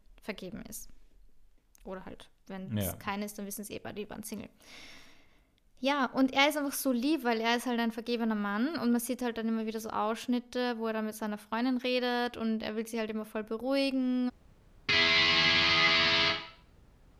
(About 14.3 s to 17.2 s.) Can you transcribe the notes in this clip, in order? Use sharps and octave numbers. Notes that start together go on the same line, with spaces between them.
E4 G#4